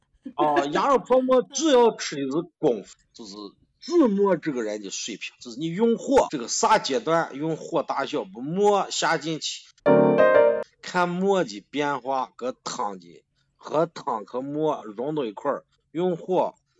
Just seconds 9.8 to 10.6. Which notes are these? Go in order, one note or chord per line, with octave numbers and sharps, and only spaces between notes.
D3 F#3 A3 C4 A#4 D5
C5 D#5
A#4 D5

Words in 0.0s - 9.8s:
啊， 羊肉泡馍主要吃的是功夫，就是自摸这个人的水平，就是你用火这个啥阶段用火大小不馍下进去，